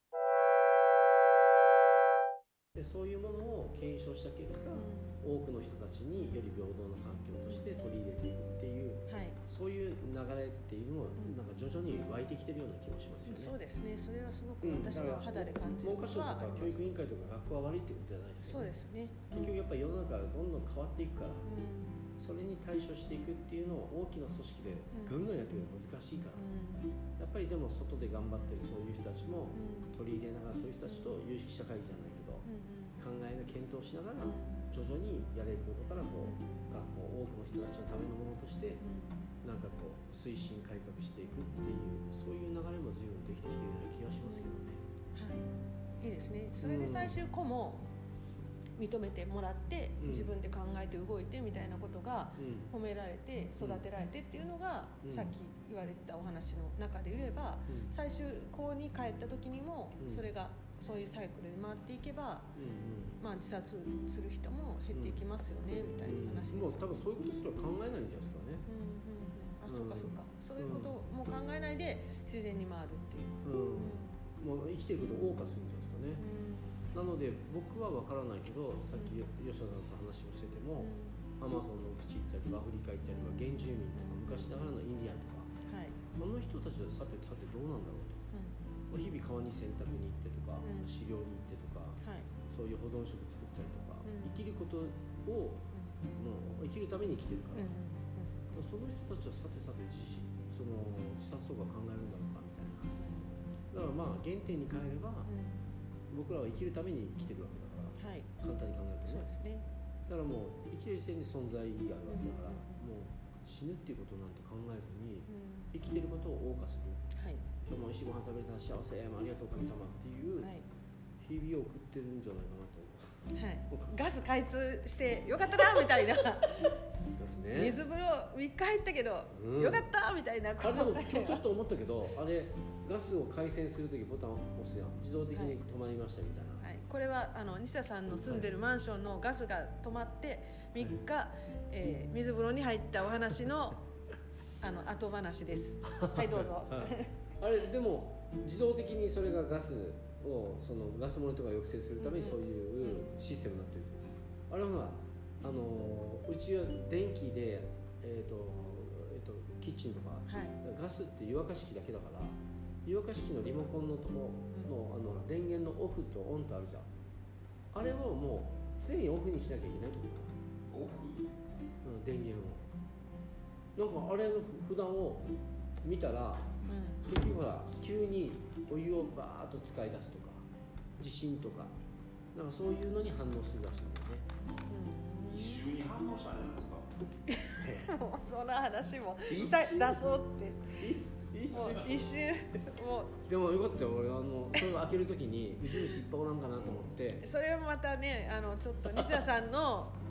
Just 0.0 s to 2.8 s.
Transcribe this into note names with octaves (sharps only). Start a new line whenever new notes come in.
B4 C#5 E5 G5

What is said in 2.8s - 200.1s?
でそういうものを検証した結果、多くの人たちにより平等な環境として取り入れていくっていうはい。そういう流れっていうのもん。なんか徐々に湧いてきてるような気もしますよね。そうですね。それはすごくうん。私も肌で感じる文科省とか教育委員会とか学校は悪いってことじゃないですそうよね。ですね結局やっぱり世の中がどんどん変わっていくから、うんそれに対処していくっていうのを大きな組織でぐん。ぐんやってるのは難しいから、やっぱりでも外で頑張ってるそういう人たちも取り入れながらそういう人たちと有識者会議じゃないけど考えの検討しながら徐々にやれることからこう学校多くの人たちのためのものとしてなん。かこう推進改革していくっていうそういう流れも随分できてきてるような気がしますけどね。はい、いいですねそれで最終子も認めてもらって、うん。自分で考えて動いてみたいなことがうん。褒められて育てられてっていうのが、うん。さっき言われてたお話の中で言えば、うん。最終校に帰った時にも、うん。それがそういうサイクルで回っていけば、うんまあ、自殺する人も減っていきますよね、みたいな話ですもう多分そういうことすら考えないんじゃないですかね。うんうんうん、あ、そうかそうか。そういうことをもう考えないで自然に回るっていう、うん、もう生きてることを謳歌するんじゃないですかね。なので僕は分からないけどさっき吉田さんと話をしてても、アマゾンの奥地行ったりアフリカ行ったりとか原住民とか昔ながらのインディアンとかはい、あの人たちはさてさてどうなんだろうと。日々川に洗濯に行ってとか、うん。狩猟に行ってとかはい。そういう保存食作ったりとか、うん。生きることをもう生きるために生きてるから、うんうんその人たちはさてさて自死その自殺とか考えるんだろうかみたいな。だからまあ原点に帰れば、うん僕らは生きるために生きてるわけだからはい、簡単に考えるとね。そうですね。だからもう生きてる時点で存在意義があるわけだから、うんもう死ぬっていうことなんて考えずにうん生きてることを謳歌する。はい、今日も美味しいご飯食べれた幸せありがとう神様っていうはい、日々を送ってるんじゃないかなと思はい、ガス開通してよかったなみたいな。ね水風呂三日入ったけど、うんよかったみたいな。あでも今日ちょっと思ったけどあれガスを回線するときボタンを押すやん自動的に止まりましたみたいな、はい、これはあの西田さんの住んでるマンションのガスが止まって 3日、えー水風呂に入ったお話のあの後話です。はいどうぞ。あれでも自動的にそれがガスをそのガス漏れとか抑制するためにそういうシステムになってる、あれはあのうちは電気で、えーとえー、とキッチンとか、はい。ガスって湯沸かし器だけだから湯沸かし器のリモコンのとこの,、あの電源のオフとオンとあるじゃん。あれをもう常にオフにしなきゃいけないってことオフ？うん、電源を。なんかあれの札を見たらうん。結局ほら急にお湯をバーッと使い出すとか地震とかなんかそういうのに反応するらしいんだよね。一周に反応したんじゃないですか？もうその話も出そうって。一周もでもよかったよ俺あのそれを開けるときにウジ虫いっぱいおらんかなと思って。うそれをまたねあのちょっと 西田さんの